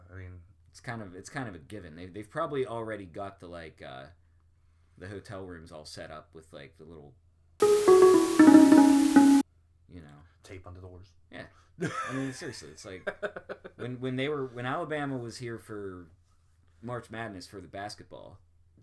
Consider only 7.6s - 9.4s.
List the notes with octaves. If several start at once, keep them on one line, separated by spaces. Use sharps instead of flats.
G#4
F#4
F#4
E4
D#4
C#4
D#4
D#4
C#4
C#4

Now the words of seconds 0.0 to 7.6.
I mean, It's kind of it's kind of a given. They they've probably already got the like uh, the hotel rooms all set up with like the little,